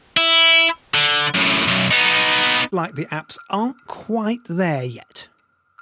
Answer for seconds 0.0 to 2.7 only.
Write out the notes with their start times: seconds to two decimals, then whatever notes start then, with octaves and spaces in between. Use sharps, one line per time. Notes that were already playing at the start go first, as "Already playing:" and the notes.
0.17 E4
0.94 D3
1.34 F#2 A2
1.68 B1 F#2
1.91 B3 D#4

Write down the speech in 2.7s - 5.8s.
like the apps aren't quite there yet.